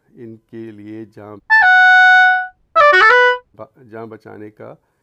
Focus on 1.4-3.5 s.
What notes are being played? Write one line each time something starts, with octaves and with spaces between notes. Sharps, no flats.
A5
F#5
E5
D5
F#4
A4
B4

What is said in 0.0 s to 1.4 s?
ان کے لیے